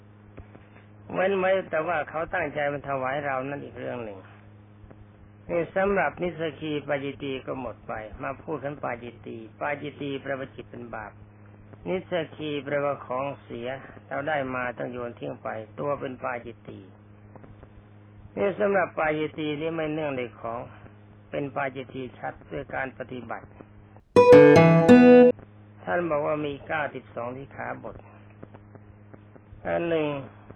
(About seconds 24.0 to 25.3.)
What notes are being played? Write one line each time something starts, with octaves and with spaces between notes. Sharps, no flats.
B4
D3
E3
B3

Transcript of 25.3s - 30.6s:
ท่านบอกว่ามีเก้าสิบสองที่ขาบทอันหนึ่ง